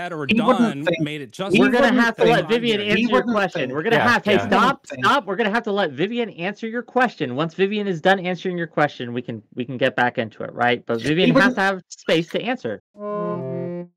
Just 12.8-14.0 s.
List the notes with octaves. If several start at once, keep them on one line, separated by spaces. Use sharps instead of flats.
G#3
F3
C3
F3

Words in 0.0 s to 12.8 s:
said or done think- made it just. We're gonna have to let Vivian he answer your question. think- We're gonna Yeah, have. Hey, yeah. stop, stop. We're gonna have to let Vivian answer your question. Once Vivian is done answering your question, we can we can get back into it, right? But Vivian has wouldn't- to have space to answer.